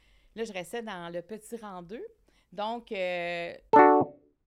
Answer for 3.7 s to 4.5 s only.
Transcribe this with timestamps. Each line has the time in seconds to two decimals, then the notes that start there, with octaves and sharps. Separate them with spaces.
3.73 A4
3.76 D4
3.79 F#4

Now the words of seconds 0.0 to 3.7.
là, je restais dans le petit rang 2. Donc, euh,